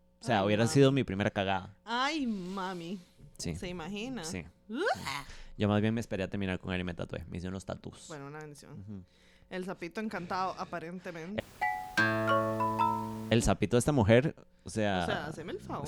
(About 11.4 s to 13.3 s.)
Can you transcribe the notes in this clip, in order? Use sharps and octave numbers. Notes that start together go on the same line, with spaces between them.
F#5 G#5 B6
A2 G6 G#6
C#5 C#6 F6
B5
A#5 B5 E6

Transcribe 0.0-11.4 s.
O sea, Ay, hubiera mami. sido mi primera cagada. Ay, mami, Sí. ¿se imagina? Sí. Yo más bien me esperé a terminar con él y me tatué. Me hice unos tatus. Bueno, una bendición. El sapito encantado, aparentemente.